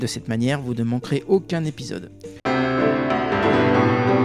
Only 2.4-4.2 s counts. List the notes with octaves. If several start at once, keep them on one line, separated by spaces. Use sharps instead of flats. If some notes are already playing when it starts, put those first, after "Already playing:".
D2 C3 C4
D3 A3 E4
D2
G2 G3
D3 A3 E4
B2 B3
A2
G3 C4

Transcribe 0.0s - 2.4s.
de cette manière, vous ne manquerez aucun épisode.